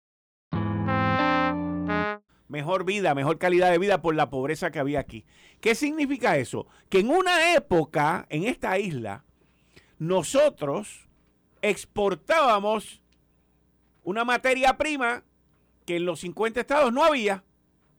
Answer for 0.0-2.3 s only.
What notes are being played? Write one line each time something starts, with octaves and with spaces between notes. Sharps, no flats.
E2 G#2 E3
C4
F2 D4 D5
G#3